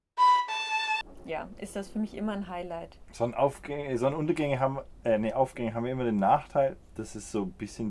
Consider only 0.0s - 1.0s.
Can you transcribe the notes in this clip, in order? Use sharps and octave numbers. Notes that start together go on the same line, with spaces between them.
B5
A5